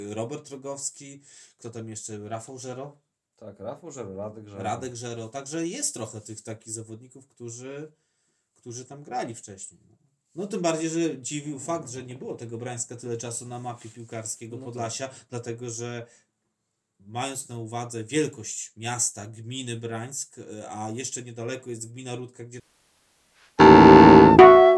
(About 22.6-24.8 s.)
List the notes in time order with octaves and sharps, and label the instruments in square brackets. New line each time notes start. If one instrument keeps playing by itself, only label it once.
[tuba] A1 [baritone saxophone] D#2 [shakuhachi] A5
[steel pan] F#4 [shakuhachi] E5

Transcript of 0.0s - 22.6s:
Robert Rogowski, kto tam jeszcze? Rafał Żero? Tak, Rafał Żero, Radek Żero. Radek Żero. Także jest trochę tych takich zawodników, którzy, którzy tam grali wcześniej. No. No tym bardziej, że dziwił fakt, że nie było tego Brańska tyle czasu na mapie piłkarskiego No Podlasia, dlatego że mając na uwadze wielkość miasta, gminy Brańsk, e, a jeszcze niedaleko jest gmina Rudka, gdzie